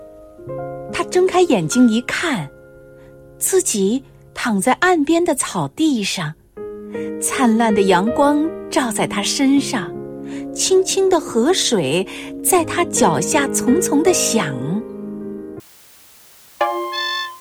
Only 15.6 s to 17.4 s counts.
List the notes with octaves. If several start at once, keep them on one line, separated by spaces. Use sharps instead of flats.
F4 D5 G#5 C6
A5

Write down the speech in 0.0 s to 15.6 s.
她睁开眼睛一看，自己躺在岸边的草地上，灿烂的阳光照在她身上。清清的河水在他脚下淙淙的响。